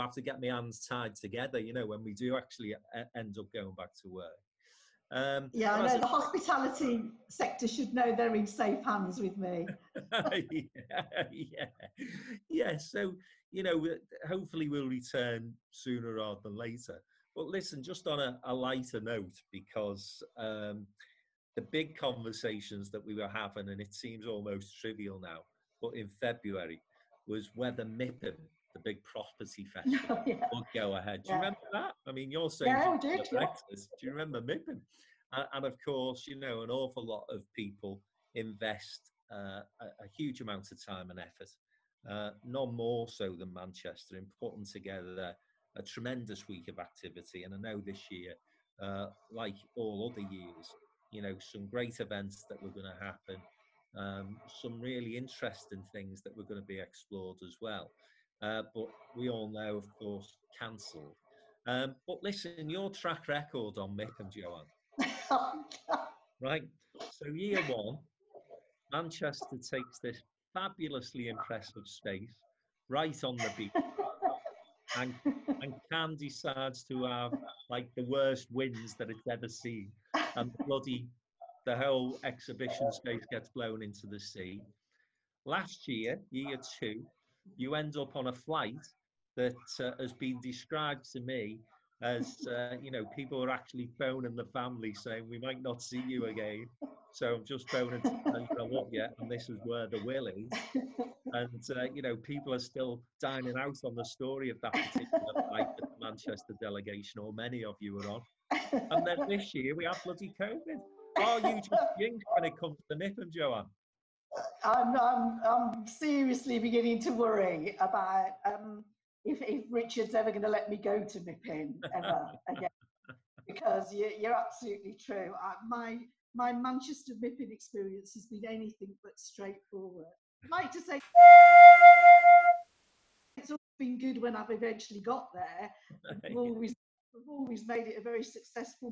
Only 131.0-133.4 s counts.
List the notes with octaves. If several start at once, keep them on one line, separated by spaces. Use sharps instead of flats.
F5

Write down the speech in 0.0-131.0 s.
have to get my hands tied together. You know, when we do actually end up going back to work. Um, yeah, I know the hospitality sector should know they're in safe hands with me. yeah, yeah, yeah. So you know, hopefully we'll return sooner rather than later. But listen, just on a, a lighter note, because um, the big conversations that we were having, and it seems almost trivial now, but in February, was whether MIPIM, the big property festival, oh, yeah. would go ahead. Do you remember that? I mean, you're saying yeah, we did, yeah. Do you remember MIPIM? And, and, of course, you know, an awful lot of people invest uh, a, a, huge amount of time and effort, uh, none more so than Manchester, in putting together a tremendous week of activity. And I know this year, uh, like all other years, you know, some great events that were going to happen, um, some really interesting things that were going to be explored as well. Uh, but we all know, of course, cancelled. Um, but listen, your track record on Mick and Joanne. right. So year one, Manchester takes this fabulously impressive space right on the beach. And, and Cannes decides to have like the worst winds that it's ever seen and bloody the whole exhibition space gets blown into the sea. Last year, year two, you end up on a flight that uh, has been described to me as uh, you know people are actually phoning the family saying we might not see you again so i'm just phoning to tell you i love you and this is where the will is and uh, you know people are still dining out on the story of that particular that the manchester delegation or many of you were on and then this year we have bloody COVID. Are you just jinxed when it comes to MIPIM, Joanne? I'm, I'm, I'm seriously beginning to worry about um, if, if Richard's ever going to let me go to MIPIM ever again. Because you, you're absolutely true. I, my, my Manchester MIPIM experience has been anything but straightforward. I'd like to say